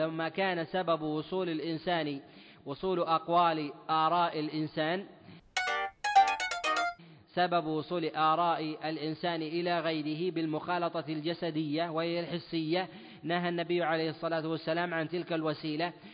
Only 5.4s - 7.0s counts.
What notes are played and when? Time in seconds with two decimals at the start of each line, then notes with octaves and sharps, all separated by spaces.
5.57 F#5
5.67 A#3 D4 G4
6.04 G#5
6.16 A#3 D4 G4 G5
6.28 G#5
6.40 F#5
6.51 F5
6.64 A#3 D#4 F#4 D#5
6.76 F5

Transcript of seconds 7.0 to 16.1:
سبب وصول آراء الإنسان إلى غيره بالمخالطة الجسدية وهي الحسية نهى النبي عليه الصلاة والسلام عن تلك الوسيلة.